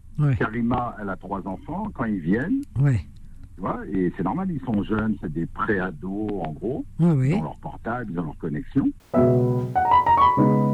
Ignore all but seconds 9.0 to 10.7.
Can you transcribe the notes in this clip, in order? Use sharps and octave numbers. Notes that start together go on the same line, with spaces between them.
C#2 B2 F#3 B3 E5
F#5
A#5
B5
A#5
C#6
B5
C#3 G#3 B3 D#4